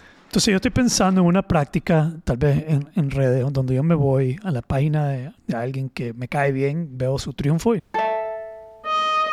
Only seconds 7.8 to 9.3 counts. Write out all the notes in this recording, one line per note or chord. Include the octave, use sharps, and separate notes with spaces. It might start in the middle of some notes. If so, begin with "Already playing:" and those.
A4 E5
D#5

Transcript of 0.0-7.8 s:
Entonces yo estoy pensando en una práctica, tal vez en, en redes, donde yo me voy a la página de, de alguien que me cae bien, veo su triunfo y